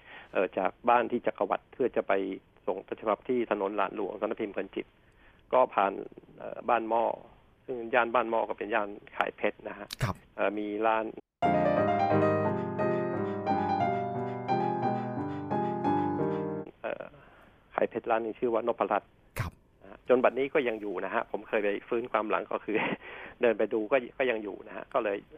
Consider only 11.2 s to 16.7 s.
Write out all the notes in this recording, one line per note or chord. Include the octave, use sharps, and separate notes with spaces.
F2 D3 G#3 F5
D#5
D5
G#2 G3 D#5
F5
G5
G#2 D#3 G3 D#5
D#5
C3 F3 G#3
C3 F3 G#3 D#5
G#2 G3
G2 F3 G#3 G5
G#5
G5
B2 G3 F5
B2 G3
C3 F3 G#3 G5
G#5
B2 G#3 G5
G2 D3 G3
C3 F3 G#3 G#5
G2 D3 F3 G#5
G2 D#3 G3